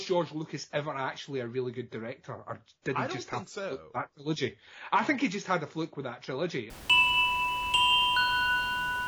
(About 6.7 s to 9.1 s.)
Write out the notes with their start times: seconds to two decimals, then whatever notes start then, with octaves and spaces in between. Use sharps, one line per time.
6.90 B5 E7 F#7
7.32 B5
7.74 B5 F7 G7
8.16 F#6
8.59 B5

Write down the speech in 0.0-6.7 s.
George Lucas ever actually a really good director, or did he just have so. that trilogy? I think he just had a fluke with that trilogy.